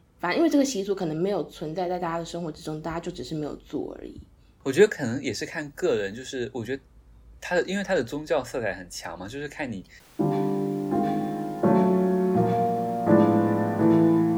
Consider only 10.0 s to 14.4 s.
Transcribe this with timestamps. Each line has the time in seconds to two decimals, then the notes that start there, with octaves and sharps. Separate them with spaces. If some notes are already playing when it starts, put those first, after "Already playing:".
10.19 D3 G3 C4 F4
10.91 D#3 G#3 C4 F4
11.63 F#3 A3 C#4 F4
12.34 A#2 F3 A#3
13.07 A2 F3 G#3 B3 D4
13.78 A2 E3 A3